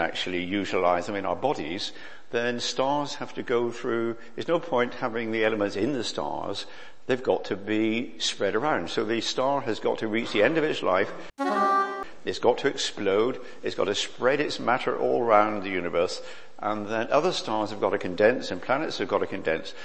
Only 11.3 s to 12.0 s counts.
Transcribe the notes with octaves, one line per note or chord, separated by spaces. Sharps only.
C#4
F#4
G#3
G4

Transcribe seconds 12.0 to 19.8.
it's got to explode, it's got to spread its matter all around the universe, and then other stars have got to condense and planets have got to condense.